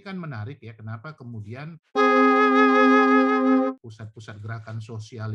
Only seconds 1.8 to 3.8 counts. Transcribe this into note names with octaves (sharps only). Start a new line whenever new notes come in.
C4 G#4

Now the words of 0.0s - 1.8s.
kan menarik ya kenapa kemudian